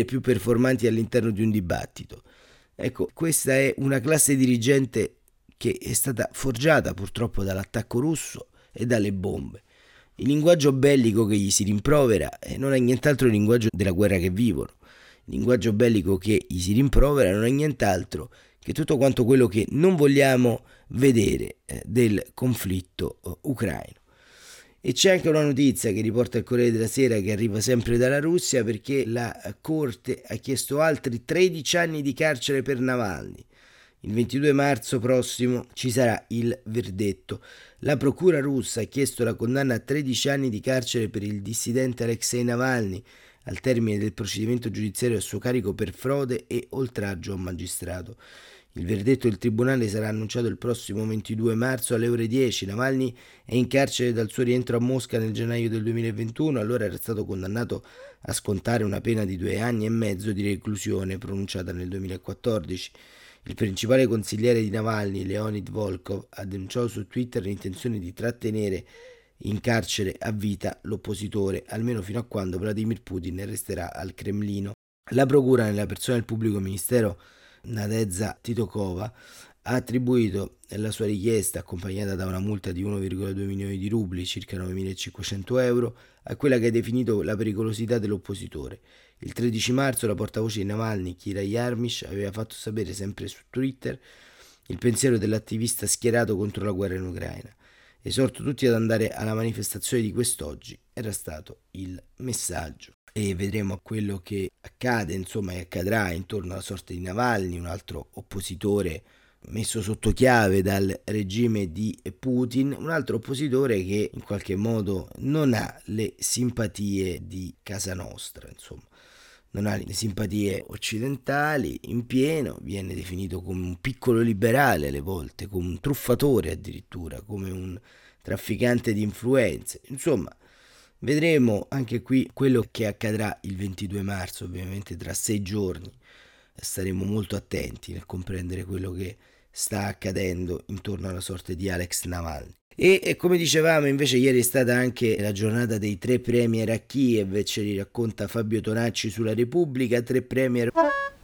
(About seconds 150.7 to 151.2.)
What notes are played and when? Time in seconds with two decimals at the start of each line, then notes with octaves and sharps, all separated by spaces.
150.77 E4
150.82 D4
150.88 C#5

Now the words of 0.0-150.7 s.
più performanti all'interno di un dibattito. Ecco, questa è una classe dirigente che è stata forgiata purtroppo dall'attacco russo e dalle bombe il linguaggio bellico che gli si rimprovera eh, non è nient'altro il linguaggio della guerra che vivono. Il linguaggio bellico che gli si rimprovera non è nient'altro che tutto quanto quello che non vogliamo vedere eh, del conflitto eh, ucraino. E c'è anche una notizia che riporta il Corriere della Sera che arriva sempre dalla Russia perché la Corte ha chiesto altri 13 anni di carcere per Navalny. Il 22 marzo prossimo ci sarà il verdetto. La procura russa ha chiesto la condanna a 13 anni di carcere per il dissidente Alexei Navalny al termine del procedimento giudiziario a suo carico per frode e oltraggio a magistrato. Il verdetto del tribunale sarà annunciato il prossimo 22 marzo alle ore 10. Navalny è in carcere dal suo rientro a Mosca nel gennaio del 2021, allora era stato condannato a scontare una pena di due anni e mezzo di reclusione pronunciata nel 2014. Il principale consigliere di Navalny, Leonid Volkov, ha denunciato su Twitter l'intenzione di trattenere in carcere a vita l'oppositore, almeno fino a quando Vladimir Putin resterà al Cremlino. La procura, nella persona del pubblico ministero Nadezza Titokova, ha attribuito la sua richiesta, accompagnata da una multa di 1,2 milioni di rubli, circa 9.500 euro, a quella che ha definito la pericolosità dell'oppositore. Il 13 marzo la portavoce di Navalny, Kira Yarmish, aveva fatto sapere sempre su Twitter il pensiero dell'attivista schierato contro la guerra in Ucraina. Esorto tutti ad andare alla manifestazione di quest'oggi, era stato il messaggio. E vedremo quello che accade, insomma, e accadrà intorno alla sorte di Navalny, un altro oppositore messo sotto chiave dal regime di Putin, un altro oppositore che in qualche modo non ha le simpatie di casa nostra, insomma. Non ha le simpatie occidentali in pieno, viene definito come un piccolo liberale alle volte, come un truffatore addirittura, come un trafficante di influenze. Insomma, vedremo anche qui quello che accadrà il 22 marzo, ovviamente tra sei giorni staremo molto attenti nel comprendere quello che sta accadendo intorno alla sorte di Alex Navalny. E, e, come dicevamo invece ieri è stata anche la giornata dei tre premier a Kiev, ce li racconta Fabio Tonacci sulla Repubblica, tre premier